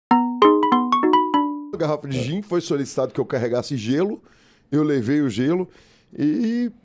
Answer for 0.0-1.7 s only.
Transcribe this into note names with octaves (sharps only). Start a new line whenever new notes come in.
B3 A#5
D#4 G#4 C6
B5
B3 C6
C#6
D#4 F#4
B5
D4 B5